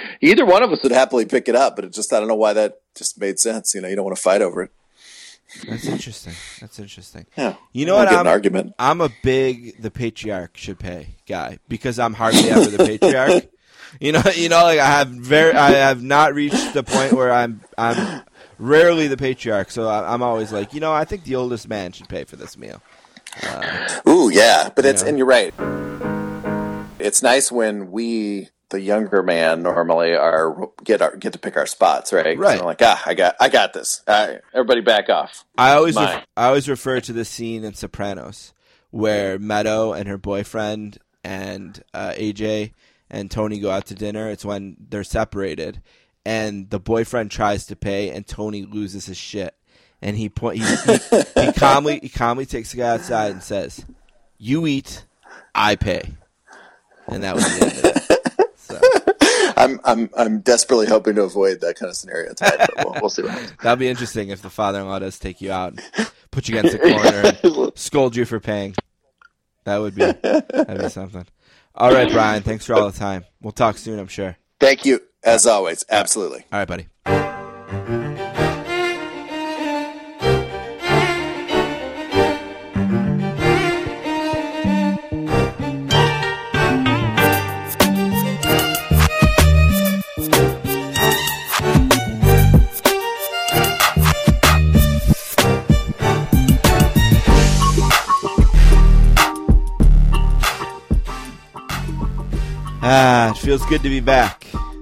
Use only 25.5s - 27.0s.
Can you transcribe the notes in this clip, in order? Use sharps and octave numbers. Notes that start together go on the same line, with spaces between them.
F#2 D3 G#3 B3
G#2 D#3 G#3 B3
G#2 D#3 G#3 B3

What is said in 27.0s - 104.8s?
It's nice when we, the younger man, normally are get our get to pick our spots, right? Right. I'm like, ah, I got, I got this. Right, everybody, back off. I always, ref- I always refer to the scene in Sopranos where Meadow and her boyfriend and uh, AJ and Tony go out to dinner. It's when they're separated, and the boyfriend tries to pay, and Tony loses his shit, and he point he, he, he calmly he calmly takes the guy outside and says, "You eat, I pay," and that was the end of it. So I'm, I'm, I'm desperately hoping to avoid that kind of scenario tonight, but we'll, we'll see what happens. that'll be interesting if the father-in-law does take you out, and put you against the corner, and scold you for paying. That would be that'd be something. All right, Bryan. Thanks for all the time. We'll talk soon. I'm sure. Thank you, as always. Absolutely. All right, buddy. Ah, it feels good to be back.